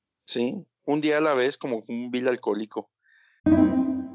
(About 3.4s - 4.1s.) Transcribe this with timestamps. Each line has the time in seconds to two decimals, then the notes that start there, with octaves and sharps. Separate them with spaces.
3.46 D#4
3.52 E4
3.57 C4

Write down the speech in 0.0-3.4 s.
Sí, un día a la vez, como un vil alcohólico.